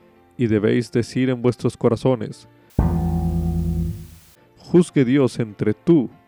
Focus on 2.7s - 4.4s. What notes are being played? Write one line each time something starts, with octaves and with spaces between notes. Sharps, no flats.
G#1 E2 F3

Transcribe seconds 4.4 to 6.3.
juzgue Dios entre tú